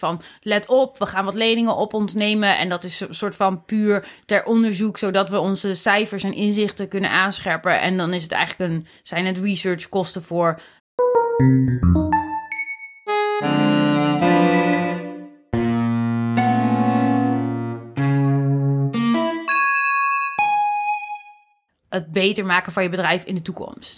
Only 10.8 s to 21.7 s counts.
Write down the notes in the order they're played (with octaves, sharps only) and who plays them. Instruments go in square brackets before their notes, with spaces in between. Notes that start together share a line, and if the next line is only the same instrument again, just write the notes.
[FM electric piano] B4
A#4
C3
B2
F2
D#4
A5
C#7
[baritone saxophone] G#4
[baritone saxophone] D3 [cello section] F3 G#3 C4
[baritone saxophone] F3 [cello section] F#3 D4 B4
[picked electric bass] A#2
[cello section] A3 C#4 [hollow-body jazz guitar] B3 F#5
[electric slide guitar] C#3
A#3
E4
[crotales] C#6 G#6 D#7 E7
[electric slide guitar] G#5